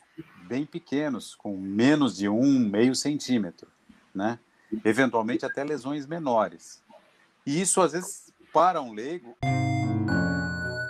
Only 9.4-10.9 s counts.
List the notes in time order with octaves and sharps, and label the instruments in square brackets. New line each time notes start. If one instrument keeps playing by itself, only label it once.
[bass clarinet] G#2 [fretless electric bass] C3 [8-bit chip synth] F5
[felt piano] A2
[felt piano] A#1 F2 [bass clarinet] C#4 [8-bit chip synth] F#6
[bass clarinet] B2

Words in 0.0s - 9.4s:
bem pequenos, com menos de um meio centímetro, né? Eventualmente até lesões menores. E isso, às vezes, para um leigo,